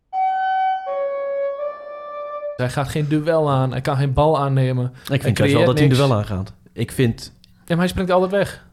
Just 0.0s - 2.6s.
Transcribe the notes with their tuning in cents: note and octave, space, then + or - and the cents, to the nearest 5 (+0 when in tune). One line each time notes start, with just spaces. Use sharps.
F#5 +45
C#5 +10
D5 +0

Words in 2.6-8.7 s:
Hij gaat geen duel aan. Hij kan geen bal aannemen. Ik vind juist creëert wel dat hij er niks. wel aan gaat. Ik vind, Ja, maar hij springt altijd weg.